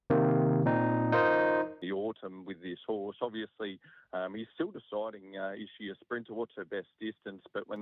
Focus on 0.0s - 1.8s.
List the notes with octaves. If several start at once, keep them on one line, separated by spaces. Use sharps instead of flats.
C3 D#3 A#3
A#2 C4 D#4
D#4 F4 A#4 C5 D#5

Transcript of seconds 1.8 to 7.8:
the autumn with this horse. Obviously, um, he's still deciding uh, is she a sprinter, what's her best distance, but when